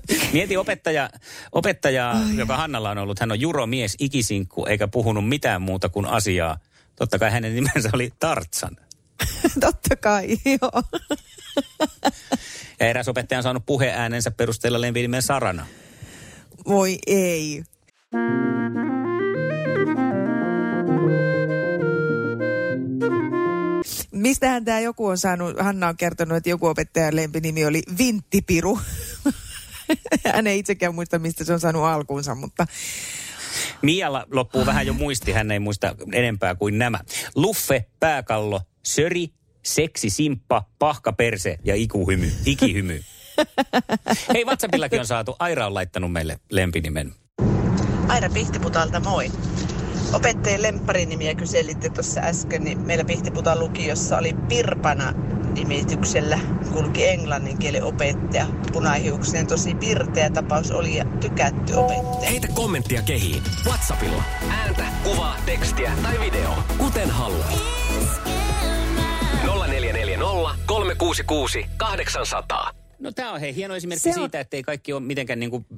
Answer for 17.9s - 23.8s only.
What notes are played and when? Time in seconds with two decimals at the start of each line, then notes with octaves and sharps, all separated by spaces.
18.12 A#3 F4
18.28 C3
18.43 A#2
18.59 A#2
18.74 A#2 A#3
18.83 D#4
18.89 A#2 C4
19.04 A#2 F4
19.19 A#2 G4
19.34 D#3 C5
19.50 D#3 D#5
19.65 A#2 C5
19.76 G4
19.80 A#2
19.86 D#4
19.95 C4 F4
20.11 C3 G3
20.26 A#3 D#4
20.41 F3
20.57 D#4
20.72 F3
20.86 D#3 C4
20.97 F4
21.03 D#3 C5
21.18 D#3
21.33 D#3
21.48 D#4 C5
21.63 F3
21.78 D#3 C5
21.82 A#4
21.94 D#3
22.09 A#2
22.24 A#2
22.39 D#4 C5
22.55 F3
22.69 C3
22.84 C3
23.01 D#4 A#4
23.10 F4
23.15 C3
23.20 D#4
23.31 D#4 F4
23.45 F3
23.62 D#4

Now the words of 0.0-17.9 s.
Mieti opettaja, opettaja Ai. joka Hannalla on ollut. Hän on juromies, ikisinkku, eikä puhunut mitään muuta kuin asiaa. Totta kai hänen nimensä oli Tartsan. Totta kai, joo. Ja eräs opettaja on saanut puheäänensä perusteella lempinimen Sarana. Voi ei.